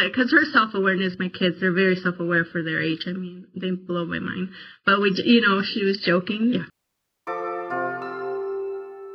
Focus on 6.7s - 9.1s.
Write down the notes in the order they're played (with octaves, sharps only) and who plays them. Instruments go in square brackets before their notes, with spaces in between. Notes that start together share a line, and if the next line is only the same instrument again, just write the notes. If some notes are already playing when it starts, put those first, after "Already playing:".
[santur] F3 A4 D6
[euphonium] C3 [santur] F4
[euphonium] G4 [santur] E6